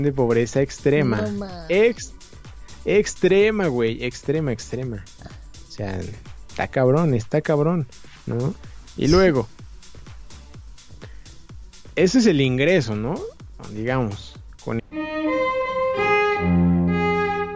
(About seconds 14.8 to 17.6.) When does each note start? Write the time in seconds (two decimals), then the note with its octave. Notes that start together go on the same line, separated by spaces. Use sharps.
14.94 D#4
15.29 C5
15.64 C5
15.96 G#4
16.41 F2
16.91 G#4